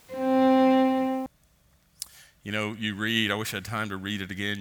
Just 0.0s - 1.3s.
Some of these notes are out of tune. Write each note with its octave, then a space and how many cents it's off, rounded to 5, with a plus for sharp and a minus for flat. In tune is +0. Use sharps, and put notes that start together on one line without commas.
C4 +5